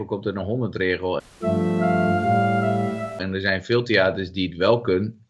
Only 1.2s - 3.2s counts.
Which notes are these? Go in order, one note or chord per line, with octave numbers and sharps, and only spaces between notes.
G2 F3 A3 E5
F5
A2 G3 F5
E5